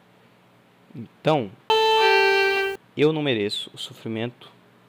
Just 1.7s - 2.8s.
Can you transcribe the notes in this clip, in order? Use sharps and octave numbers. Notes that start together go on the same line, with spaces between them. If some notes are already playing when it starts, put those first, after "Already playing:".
Already playing: A4
G4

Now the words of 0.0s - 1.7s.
Então,